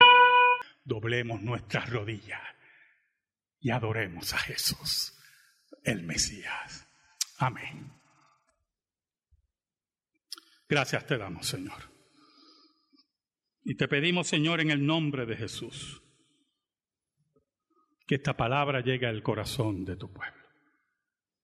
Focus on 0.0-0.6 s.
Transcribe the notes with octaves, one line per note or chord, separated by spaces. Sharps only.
B4